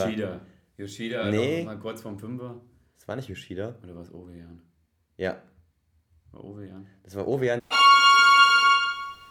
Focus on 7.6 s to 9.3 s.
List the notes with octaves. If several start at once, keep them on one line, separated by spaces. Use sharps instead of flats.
C#6 F6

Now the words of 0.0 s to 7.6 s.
war. Yoshida. Yoshida, Nee. nee. mal kurz vom Fünfer. Das war nicht Yoshida. Oder war es Ovejan? Ja, War Ovejan? das war Ovejan.